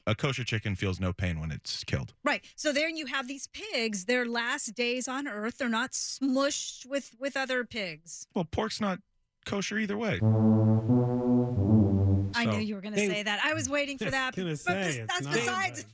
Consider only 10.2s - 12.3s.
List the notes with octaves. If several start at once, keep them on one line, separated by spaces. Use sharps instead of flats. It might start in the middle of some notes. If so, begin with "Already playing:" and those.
Already playing: A2
B2
G2
A2
G2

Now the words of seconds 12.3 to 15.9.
I knew you were going to They- say that. I was waiting for that. gonna but say, this- it's that's not besides right.